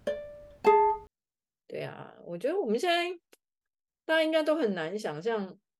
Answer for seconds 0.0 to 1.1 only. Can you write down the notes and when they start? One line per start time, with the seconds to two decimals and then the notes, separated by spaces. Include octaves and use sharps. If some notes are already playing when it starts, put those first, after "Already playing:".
0.07 D5
0.64 G#4 A5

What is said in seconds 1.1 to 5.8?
对啊，我觉得我们现在大家应该都很难想象